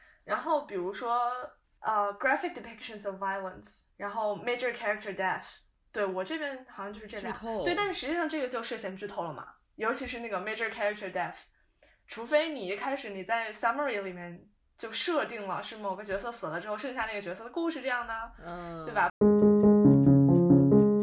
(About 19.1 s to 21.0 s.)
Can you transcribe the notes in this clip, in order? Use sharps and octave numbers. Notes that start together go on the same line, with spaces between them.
G#3
G#3
G#3
C#3
C#3
F3
C#3
G#3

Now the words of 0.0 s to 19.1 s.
然后比如说 呃 graphic depictions of violence，然后 major character death。对我这边好像就是这俩，剧透对，但是实际上这个就涉嫌剧透了嘛，尤其是那个 major character death，除非你一开始你在 summary 里面 就设定了是某个角色死了之后，剩下那个角色的故事这样的，嗯，对吧？